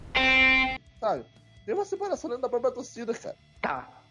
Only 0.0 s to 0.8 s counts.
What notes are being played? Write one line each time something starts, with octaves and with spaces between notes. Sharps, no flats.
C4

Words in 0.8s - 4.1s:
sabe? Tem uma separação dentro da própria torcida, cara. Tá.